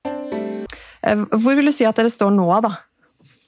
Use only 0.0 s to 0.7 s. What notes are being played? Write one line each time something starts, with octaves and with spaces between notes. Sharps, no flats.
C4 D4
G3 A3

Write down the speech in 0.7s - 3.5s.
eh, hvor vil du si at dere står nå, da?